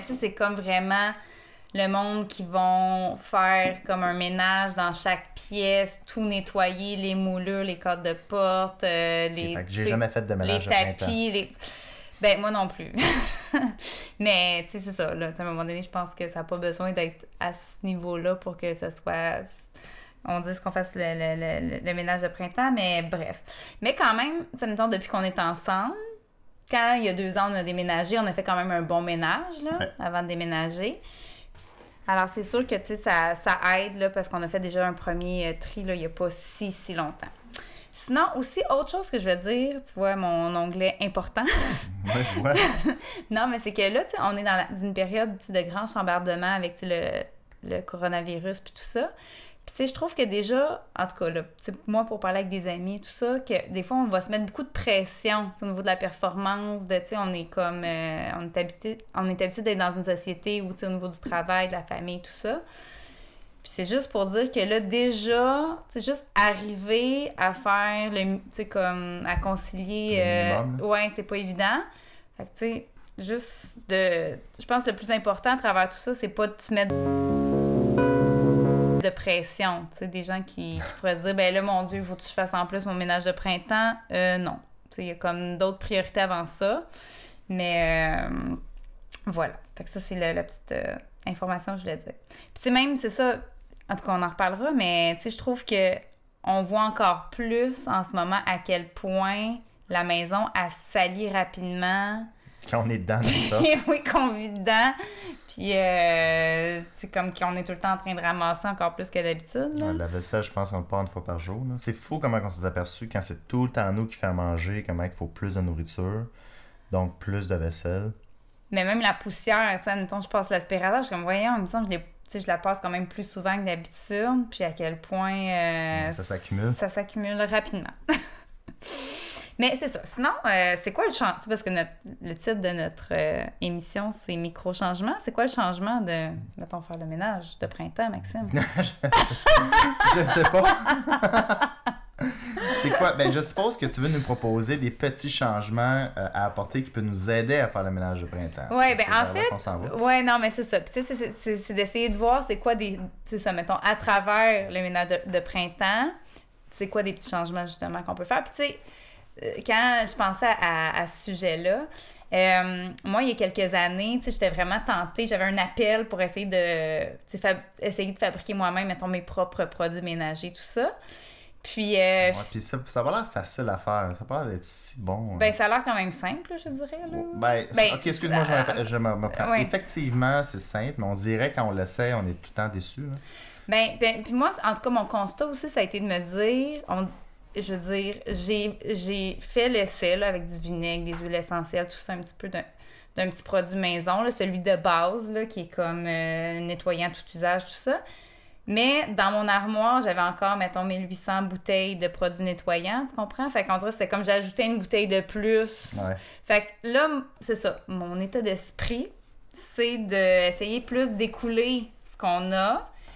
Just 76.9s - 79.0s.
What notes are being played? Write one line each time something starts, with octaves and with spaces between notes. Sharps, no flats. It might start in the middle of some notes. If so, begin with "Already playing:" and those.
Already playing: F#2 C#3 C#5
C#3
C#2
C#2
B2
C#3 B4
C#2
C#2
C#3